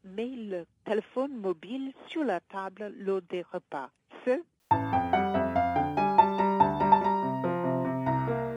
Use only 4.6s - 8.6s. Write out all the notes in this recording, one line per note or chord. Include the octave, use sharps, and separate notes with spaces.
A1 A5
F2 G5
G3 F#5
F2 E5
F2 F5
D3 G5
G3 G#5
G3 A5
G3 A#5
D2 A5
G3 A#5
A5
G3 A#5
C3
F3
C3
C3
C2 A#5
A#3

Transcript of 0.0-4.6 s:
mettent le téléphone mobile sur la table lors des repas. Ce